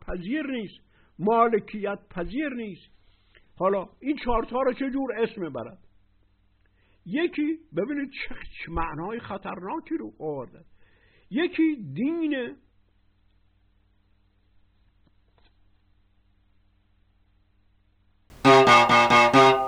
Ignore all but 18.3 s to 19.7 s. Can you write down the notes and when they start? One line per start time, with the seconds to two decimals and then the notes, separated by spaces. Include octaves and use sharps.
18.45 C3
18.67 A#2
18.89 A#2
19.10 A#2
19.33 C3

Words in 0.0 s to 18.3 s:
پذیر نیست مالکیت پذیر نیست. حالا این چهارتا رو چه جور اسم برد یکی ببینید چه معنای خطرناکی رو آورده. یکی دین